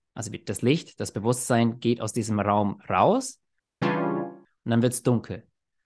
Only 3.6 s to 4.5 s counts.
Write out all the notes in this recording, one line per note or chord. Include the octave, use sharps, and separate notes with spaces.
C#3 E3 G3 C#4 D4 F4